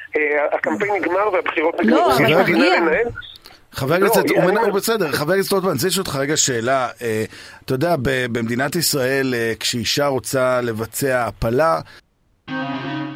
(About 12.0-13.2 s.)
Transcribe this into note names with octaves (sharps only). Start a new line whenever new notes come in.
D#3 C4
C#3
C#4
C3
F4
C#3 D#4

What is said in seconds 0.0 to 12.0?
אה, הקמפיין נגמר והבחירות לא, נגמרו. אבל. לנהל. חבר לא, הכנסת, הוא הוא בסדר, חבר הכנסת רוטמן, אני רוצה לשאול אותך רגע שאלה. אה, אתה יודע, ב- במדינת ישראל, אה, כשאישה רוצה לבצע הפלה,